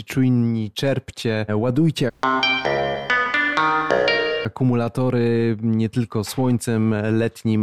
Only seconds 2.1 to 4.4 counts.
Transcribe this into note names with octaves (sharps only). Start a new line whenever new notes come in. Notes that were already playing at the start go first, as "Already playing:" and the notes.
C3
G5
C#2
B3
D4
D#3
B1
A#4